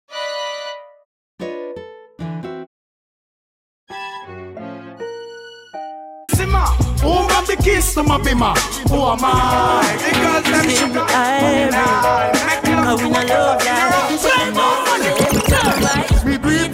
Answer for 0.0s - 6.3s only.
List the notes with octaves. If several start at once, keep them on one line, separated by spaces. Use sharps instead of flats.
D5 D#5 F5 B5 F#6 B6
D4 F4 B4 C#5 D#5
A4
D3 E3 D4
C4 F#4 E5
G4 A5 B5 G#6
F#2 F#4
A2 F3 C#4 F5
A#4 F#6
D#4 D#5 G5